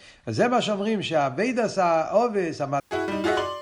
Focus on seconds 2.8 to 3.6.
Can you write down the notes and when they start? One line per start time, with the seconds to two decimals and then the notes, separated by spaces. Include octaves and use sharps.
2.91 E4 F#4 G#4
3.08 G3 D#4
3.24 F4 F#4 G#4 D#5 E5 F#5
3.37 D5 C6 F#7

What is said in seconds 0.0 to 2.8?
וזה מה שאומרים שהעבודת האבות,